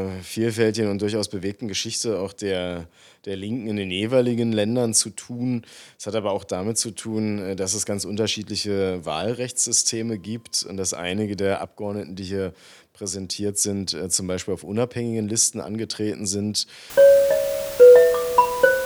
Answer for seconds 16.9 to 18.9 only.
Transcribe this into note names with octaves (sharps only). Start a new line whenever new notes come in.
C#5
D#5
B4
E5
D6
B5
C5